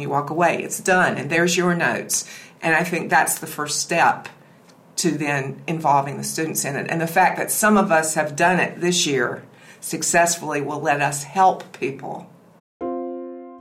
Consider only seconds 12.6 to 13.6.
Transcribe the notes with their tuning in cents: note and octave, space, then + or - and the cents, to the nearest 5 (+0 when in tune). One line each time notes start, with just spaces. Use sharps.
C4 +0 F4 +0